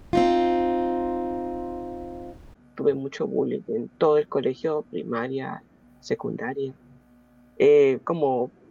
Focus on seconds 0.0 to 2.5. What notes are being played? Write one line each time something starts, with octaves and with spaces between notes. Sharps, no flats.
C4 D#4 F4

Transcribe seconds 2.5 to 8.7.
tuve mucho bullying en todo el colegio, primaria, secundaria. Eh, como